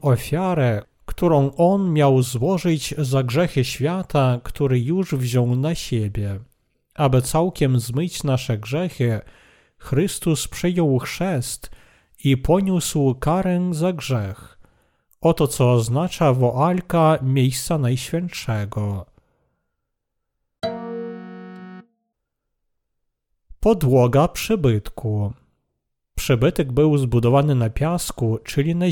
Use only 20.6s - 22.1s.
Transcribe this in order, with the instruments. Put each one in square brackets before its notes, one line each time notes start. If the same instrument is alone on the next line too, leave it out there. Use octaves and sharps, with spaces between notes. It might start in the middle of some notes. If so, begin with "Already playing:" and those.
[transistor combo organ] F#3 [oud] A#3 [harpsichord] E5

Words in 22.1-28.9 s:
Podłoga przybytku. Przybytek był zbudowany na piasku, czyli na